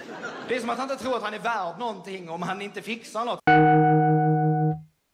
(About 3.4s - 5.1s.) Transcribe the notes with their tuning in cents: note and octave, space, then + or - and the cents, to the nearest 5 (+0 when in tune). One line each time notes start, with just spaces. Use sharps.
D#3 +0 F#5 +0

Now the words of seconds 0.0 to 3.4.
Det är som att han inte tror att han är värd någonting om han inte fixar något.